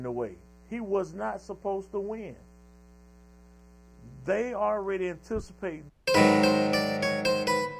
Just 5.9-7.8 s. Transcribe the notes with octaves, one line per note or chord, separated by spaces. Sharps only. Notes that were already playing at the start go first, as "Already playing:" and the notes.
C5
G#2 D#3 F#3 B4
C5
D5
C#5
C5
B4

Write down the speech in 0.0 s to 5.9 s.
the way. He was not supposed to win. They already anticipate